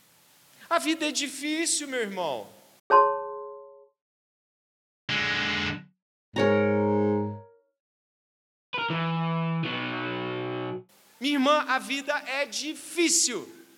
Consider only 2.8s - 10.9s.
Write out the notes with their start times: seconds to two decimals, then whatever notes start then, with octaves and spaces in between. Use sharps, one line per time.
2.90 G#4 C#5 A5 C6
5.09 D3 G#3
6.36 G#2 A#4 C#5 A#5
8.74 A#4 B4
8.90 E3
9.64 B2 F#3